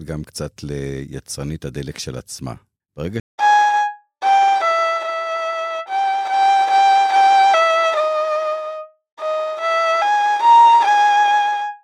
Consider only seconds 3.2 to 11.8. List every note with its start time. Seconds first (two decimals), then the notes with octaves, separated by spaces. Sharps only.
3.40 G#5
4.23 G5
4.64 E5
5.06 E5
5.89 G5
6.30 G5
6.71 G5
7.13 G5
7.53 E5
7.96 D#5
9.20 D#5
9.61 E5
10.01 G#5
10.43 A#5
10.85 G#5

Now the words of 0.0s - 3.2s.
גם קצת ליצרנית הדלק של עצמה. ברגע